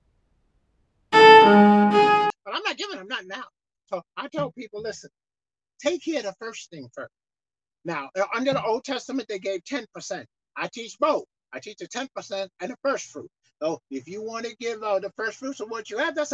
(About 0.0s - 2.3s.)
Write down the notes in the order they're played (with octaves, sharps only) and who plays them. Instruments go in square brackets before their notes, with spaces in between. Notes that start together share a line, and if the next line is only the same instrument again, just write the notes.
[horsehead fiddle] A4
G#3
G#4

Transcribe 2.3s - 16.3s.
But I'm not giving them nothing out. So I tell people, listen, take care of the first thing first. Now, uh, under the Old Testament, they gave 10%. I teach both. I teach the 10% and the first fruit. So if you want to give uh, the first fruits of what you have, that's